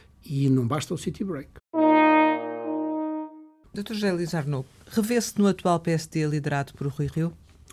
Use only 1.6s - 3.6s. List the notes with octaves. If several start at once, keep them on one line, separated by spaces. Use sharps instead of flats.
A#2 D#4
D#4